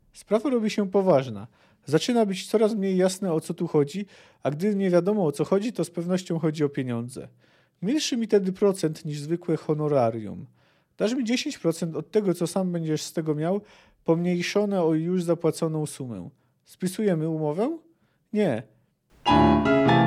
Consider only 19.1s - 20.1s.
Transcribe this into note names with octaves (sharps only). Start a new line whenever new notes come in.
D#1 A2 D4 G#5 B5 F7
C#3 G#4 E5 F6
C3 E3 A3 F5 G#5 A6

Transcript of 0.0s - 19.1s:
Sprawa robi się poważna. Zaczyna być coraz mniej jasne, o co tu chodzi, a gdy nie wiadomo, o co chodzi, to z pewnością chodzi o pieniądze. Milszy mi wtedy procent niż zwykłe honorarium. Dasz mi 10% od tego, co sam będziesz z tego miał, pomniejszone o już zapłaconą sumę. Spisujemy umowę? Nie.